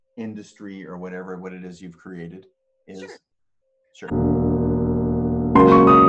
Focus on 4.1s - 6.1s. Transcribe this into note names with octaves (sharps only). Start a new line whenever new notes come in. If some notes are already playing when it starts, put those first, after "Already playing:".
Already playing: E1 D#2 D3
C#2 C#3 F#3 A#3 C6
C#6
D#6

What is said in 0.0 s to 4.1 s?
industry or whatever what it is you've created is? Sure. Sure.